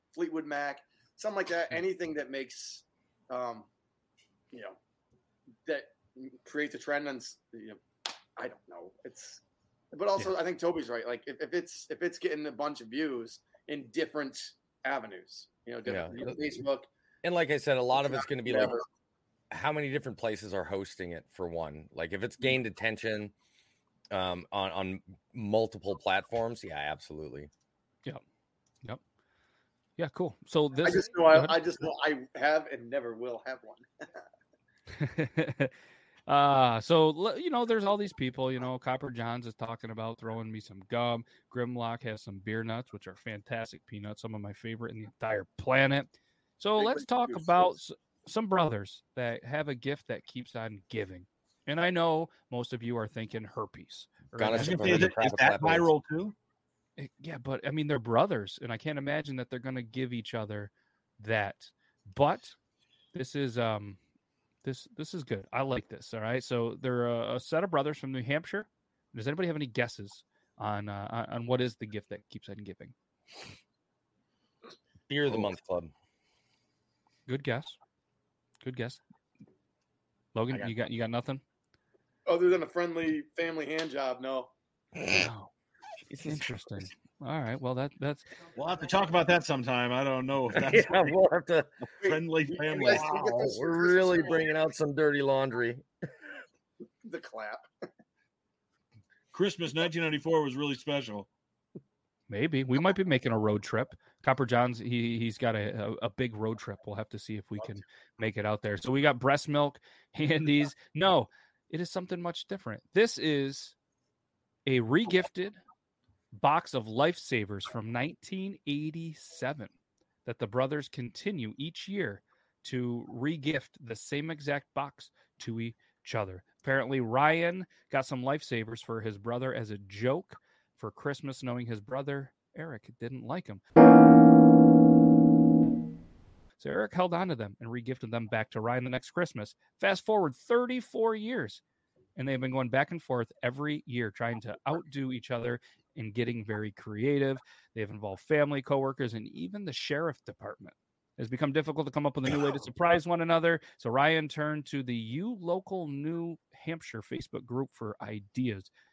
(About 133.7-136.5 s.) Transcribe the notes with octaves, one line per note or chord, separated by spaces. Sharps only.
E3 A#3 B3 C#4 D#4